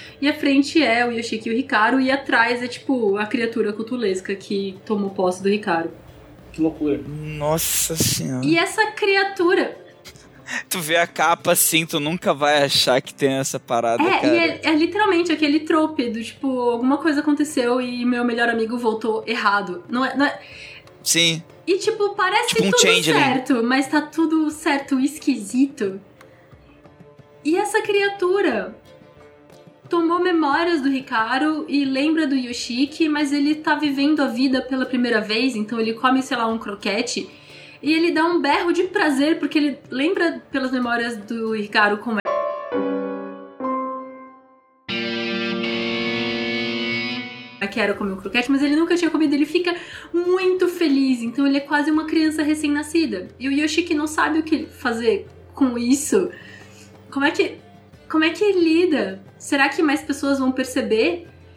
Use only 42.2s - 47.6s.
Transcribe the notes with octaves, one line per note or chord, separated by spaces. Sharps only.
C#5 D5 E5 C6 C#6
G3 C#4 B4
C4 C6
A#2 G3
B3 C#5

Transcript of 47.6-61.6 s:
é que era comer um croquete, mas ele nunca tinha comido, ele fica muito feliz, então ele é quase uma criança recém-nascida. E o Yoshiki não sabe o que fazer com isso. Como é que. Como é que lida? Será que mais pessoas vão perceber?